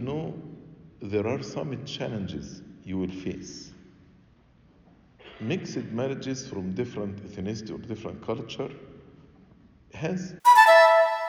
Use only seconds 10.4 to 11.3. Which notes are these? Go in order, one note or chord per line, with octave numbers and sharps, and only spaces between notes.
B5
A5
E5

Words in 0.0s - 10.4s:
know there are some challenges you will face. Mixed marriages from different ethnicity or different culture has